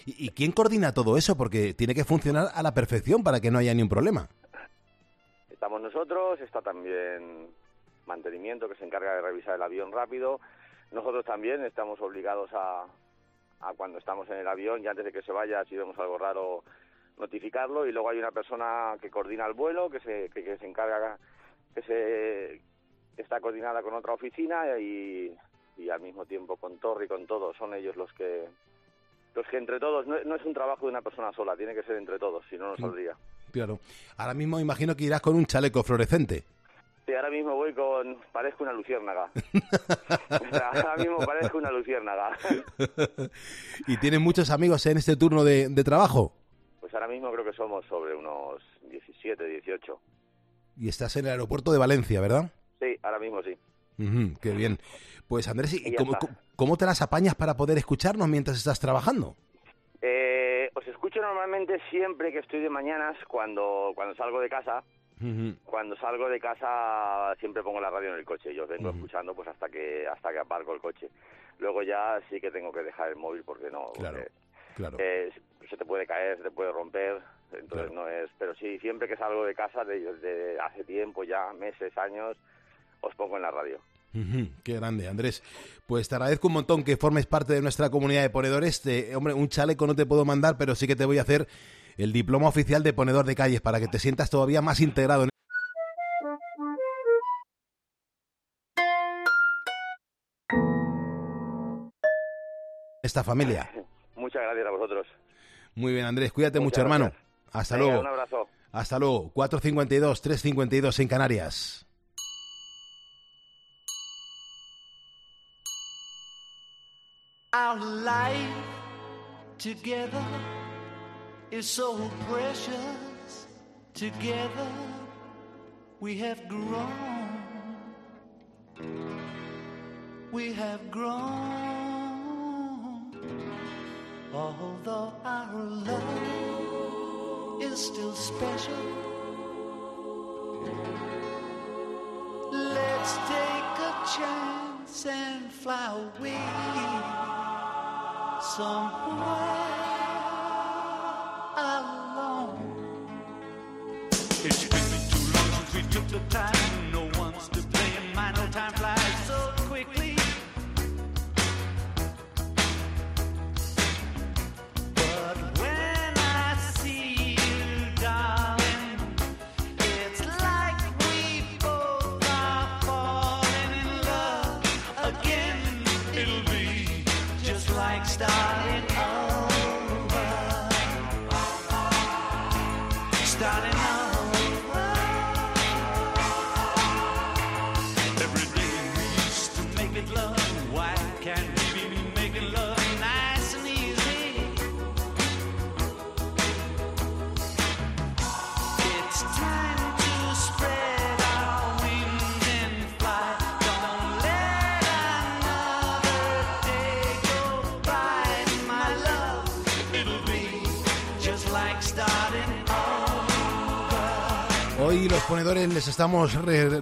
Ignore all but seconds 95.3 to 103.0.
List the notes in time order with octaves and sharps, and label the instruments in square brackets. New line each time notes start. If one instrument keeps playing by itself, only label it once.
[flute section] F#6
E5
F5
D4
F5
D4
C5
A#4
B5
[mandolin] F4
F6
F#5
[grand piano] F#1 E3 B3 A4 A#5 A#6
[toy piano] D#5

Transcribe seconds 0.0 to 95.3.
¿Y, y quién coordina todo eso? Porque tiene que funcionar a la perfección para que no haya ni un problema. Estamos nosotros, está también mantenimiento que se encarga de revisar el avión rápido. Nosotros también estamos obligados a, a cuando estamos en el avión y antes de que se vaya, si vemos algo raro, notificarlo. Y luego hay una persona que coordina el vuelo, que se, que, que se encarga, que se que está coordinada con otra oficina y, y al mismo tiempo con Torre y con todos. Son ellos los que los que entre todos, no, no es un trabajo de una persona sola, tiene que ser entre todos, si no, no saldría. Claro. Ahora mismo imagino que irás con un chaleco fluorescente. Sí, ahora mismo voy con... Parezco una luciérnaga. ahora mismo parezco una luciérnaga. ¿Y tienes muchos amigos en este turno de, de trabajo? Pues ahora mismo creo que somos sobre unos 17, 18. Y estás en el aeropuerto de Valencia, ¿verdad? Sí, ahora mismo sí. Qué bien. Pues Andrés, ¿y cómo- cómo te las apañas para poder escucharnos mientras estás trabajando? Eh, os escucho normalmente siempre que estoy de mañanas cuando, cuando salgo de casa. Cuando salgo de casa siempre pongo la radio en el coche y os vengo escuchando pues hasta que hasta que aparco el coche. Luego ya sí que tengo que dejar el móvil porque no, Claro, porque, claro. eh, se te puede caer, se te puede romper, entonces no es. Pero sí, siempre que salgo de casa, de, de hace tiempo ya, meses, años, os pongo en la radio. Ujú, Qué grande, Andrés. Pues te agradezco un montón que formes parte de nuestra comunidad de ponedores. Te- hombre, un chaleco no te puedo mandar, pero sí que te voy a hacer el diploma oficial de ponedor de calles para que te sientas todavía más integrado en